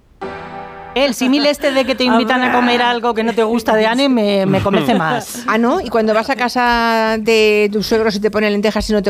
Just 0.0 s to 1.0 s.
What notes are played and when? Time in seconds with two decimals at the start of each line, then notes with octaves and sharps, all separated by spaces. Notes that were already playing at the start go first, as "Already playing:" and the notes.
0.21 E2 E3 G3 G4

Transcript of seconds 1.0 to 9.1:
¿eh? El símil este de que te invitan a comer algo que no te gusta de Anne me, me convence más. Ah, ¿no? ¿Y cuando vas a casa de tus suegros y te ponen lentejas y no te